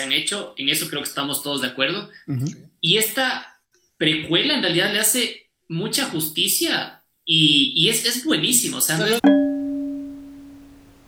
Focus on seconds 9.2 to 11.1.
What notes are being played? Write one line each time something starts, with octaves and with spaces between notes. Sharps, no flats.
C#4 D5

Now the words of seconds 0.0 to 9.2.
han hecho, en eso creo que estamos todos de acuerdo, y esta precuela en realidad le hace mucha justicia y, es, es, buenísimo, o sea, no, es,